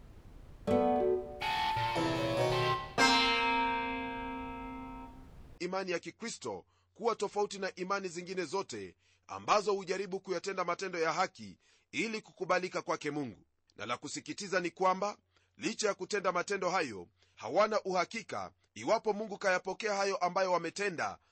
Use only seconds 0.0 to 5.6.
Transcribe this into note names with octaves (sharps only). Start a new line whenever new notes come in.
A3 B3 A4 D5
F#4 A4
F#4 G#4 A5
A#2
E2 C3 E3
C#5
B2 D#3 C#4
G4 A4 C6
A#3 C4 C5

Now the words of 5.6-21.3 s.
imani ya kikristo kuwa tofauti na imani zingine zote ambazo hujaribu kuyatenda matendo ya haki ili kukubalika kwake mungu. Na la kusikitiza ni kwamba licha ya kutenda matendo hayo hawana uhakika iwapo mungu kayapokea hayo ambayo wametenda